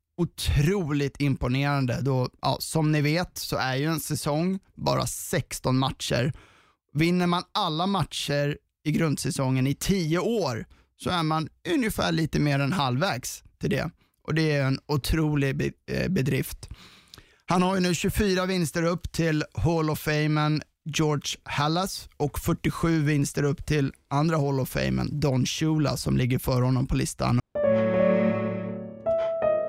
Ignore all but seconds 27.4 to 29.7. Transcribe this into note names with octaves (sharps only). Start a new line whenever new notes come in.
D5
A2 F#3 A3 C#5
C#5
D5
E5
D#5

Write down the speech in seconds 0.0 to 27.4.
otroligt imponerande då, ja, som ni vet så är ju en säsong bara 16 matcher. Vinner man alla matcher i grundsäsongen i 10 år så är man ungefär lite mer än halvvägs till det. Och det är en otrolig eh, bedrift. Han har ju nu 24 vinster upp till Hall of Famen George Hallas och 47 vinster upp till andra Hall of Famen Don Shula som ligger före honom på listan.